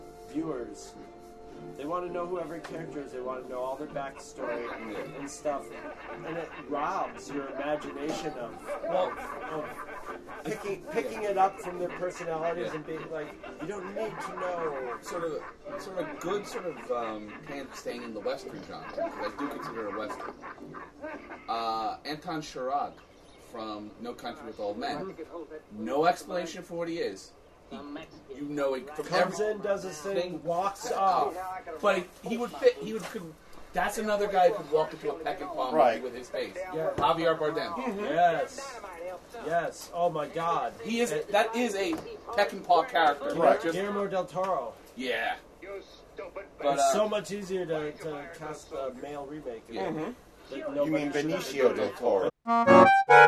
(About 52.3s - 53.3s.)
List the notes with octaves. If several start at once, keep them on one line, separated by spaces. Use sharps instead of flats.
A#3
F#2 A#2 F#3 A#3 C#5
G5
D3 A#4 B4 F#5 G#5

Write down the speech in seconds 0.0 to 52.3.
viewers. They want to know who every character is. They want to know all their backstory and stuff, and it robs your imagination of, of, of picking picking it up from their personalities and being like, you don't need to know. Sort of, sort of a good sort of um, hand staying in the western genre because I do consider it a western. Uh, Anton Chigurh from No Country with Old Men. No explanation for what he is. He, you know from Comes every- in, does his thing, walks off. But he, he would fit. He would. Could, that's another guy who could walk into a Peckinpah movie Right. with his face. Yeah. Javier Bardem. Yes. Yes. Oh my God. He is. That is a Peckinpah character. Right. Just- Guillermo del Toro. yeah. But But, it's uh, so much easier to, to cast a male remake. of it. Mhm. You mean Benicio del Toro.